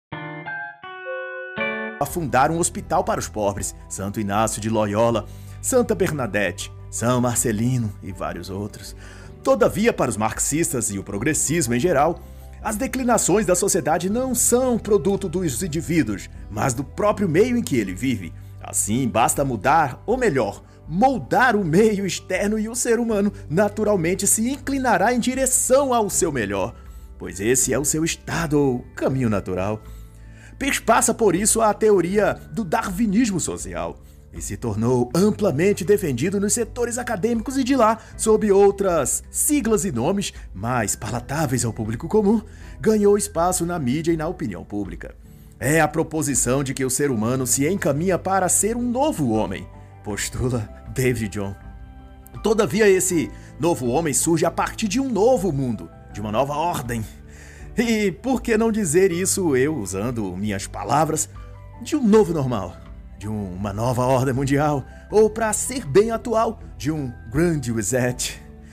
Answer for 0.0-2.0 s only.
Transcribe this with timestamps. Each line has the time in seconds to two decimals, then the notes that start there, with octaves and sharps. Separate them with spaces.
0.12 D#3 D4 F4
0.46 F5 G#5 G6
0.84 F#4
1.05 C5
1.58 A3 C#5 D5